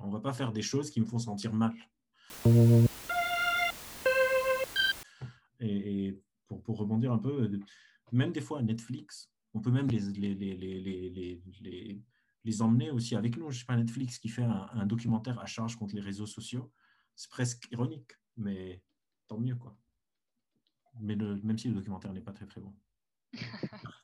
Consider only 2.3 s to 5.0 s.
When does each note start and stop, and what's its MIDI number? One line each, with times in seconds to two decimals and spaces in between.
2.45 2.86 46
3.09 3.70 77
4.06 4.64 72
4.76 4.91 91